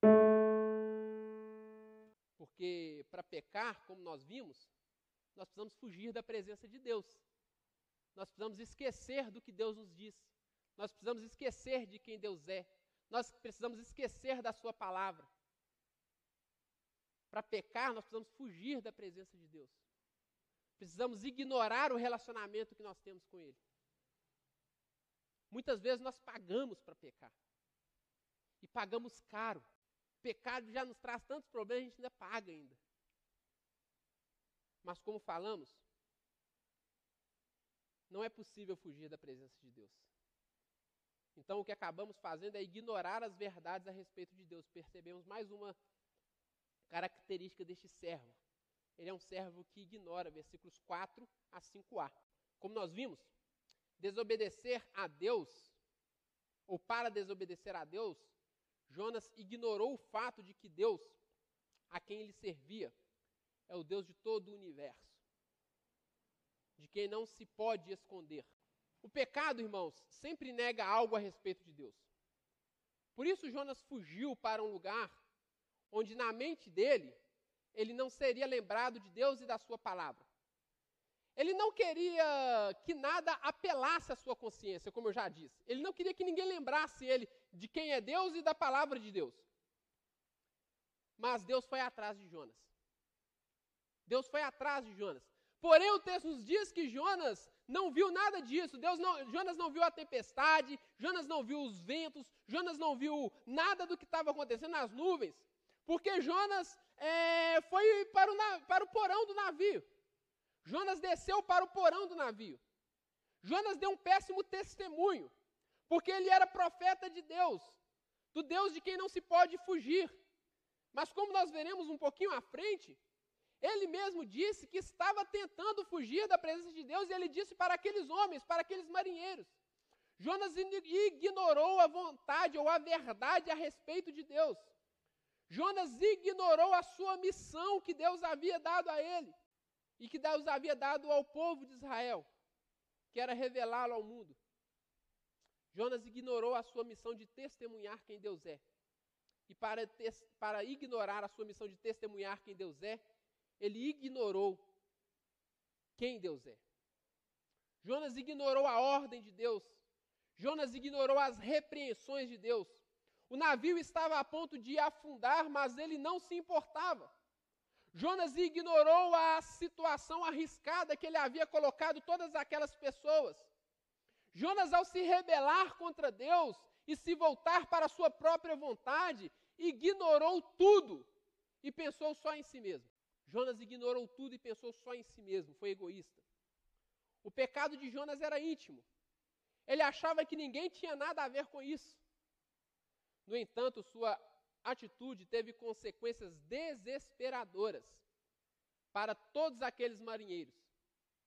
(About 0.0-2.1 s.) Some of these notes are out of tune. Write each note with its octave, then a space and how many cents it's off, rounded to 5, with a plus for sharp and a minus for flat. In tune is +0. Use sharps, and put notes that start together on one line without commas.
A3 -20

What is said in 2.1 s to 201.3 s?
Porque para pecar, como nós vimos, nós precisamos fugir da presença de Deus. Nós precisamos esquecer do que Deus nos diz. Nós precisamos esquecer de quem Deus é. Nós precisamos esquecer da Sua palavra. Para pecar, nós precisamos fugir da presença de Deus. Precisamos ignorar o relacionamento que nós temos com Ele. Muitas vezes nós pagamos para pecar. E pagamos caro. Pecado já nos traz tantos problemas, a gente ainda paga ainda. Mas como falamos, não é possível fugir da presença de Deus. Então, o que acabamos fazendo é ignorar as verdades a respeito de Deus. Percebemos mais uma característica deste servo. Ele é um servo que ignora, versículos 4 a 5a. Como nós vimos, desobedecer a Deus, ou para desobedecer a Deus, Jonas ignorou o fato de que Deus, a quem ele servia, é o Deus de todo o universo, de quem não se pode esconder. O pecado, irmãos, sempre nega algo a respeito de Deus. Por isso Jonas fugiu para um lugar onde na mente dele ele não seria lembrado de Deus e da sua palavra. Ele não queria que nada apelasse à sua consciência, como eu já disse. Ele não queria que ninguém lembrasse ele de quem é Deus e da palavra de Deus. Mas Deus foi atrás de Jonas. Deus foi atrás de Jonas. Porém, o texto nos diz que Jonas não viu nada disso. Deus não, Jonas não viu a tempestade, Jonas não viu os ventos, Jonas não viu nada do que estava acontecendo nas nuvens, porque Jonas é, foi para o, para o porão do navio. Jonas desceu para o porão do navio. Jonas deu um péssimo testemunho, porque ele era profeta de Deus, do Deus de quem não se pode fugir. Mas como nós veremos um pouquinho à frente, ele mesmo disse que estava tentando fugir da presença de Deus e ele disse para aqueles homens, para aqueles marinheiros. Jonas ignorou a vontade ou a verdade a respeito de Deus. Jonas ignorou a sua missão que Deus havia dado a ele e que Deus havia dado ao povo de Israel, que era revelá-lo ao mundo. Jonas ignorou a sua missão de testemunhar quem Deus é. E para, para ignorar a sua missão de testemunhar quem Deus é, ele ignorou quem Deus é. Jonas ignorou a ordem de Deus. Jonas ignorou as repreensões de Deus. O navio estava a ponto de afundar, mas ele não se importava. Jonas ignorou a situação arriscada que ele havia colocado todas aquelas pessoas. Jonas, ao se rebelar contra Deus e se voltar para a sua própria vontade, ignorou tudo e pensou só em si mesmo. Jonas ignorou tudo e pensou só em si mesmo, foi egoísta. O pecado de Jonas era íntimo. Ele achava que ninguém tinha nada a ver com isso. No entanto, sua atitude teve consequências desesperadoras para todos aqueles marinheiros.